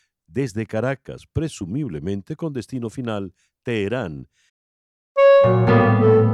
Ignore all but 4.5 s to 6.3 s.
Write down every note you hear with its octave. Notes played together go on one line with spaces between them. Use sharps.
C#5
A#2 F#3
A2 G3 A#3 B3
A4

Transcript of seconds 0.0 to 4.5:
desde Caracas, presumiblemente con destino final Teherán,